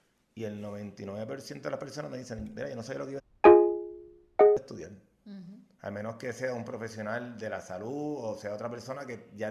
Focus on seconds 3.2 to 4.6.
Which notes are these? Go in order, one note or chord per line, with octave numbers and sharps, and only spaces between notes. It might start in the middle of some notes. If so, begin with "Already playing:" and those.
F4 G#4 D#5 G#5
G#4 D#5 F#5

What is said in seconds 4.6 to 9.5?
a estudiar. Al menos que sea un profesional de la salud o sea otra persona que ya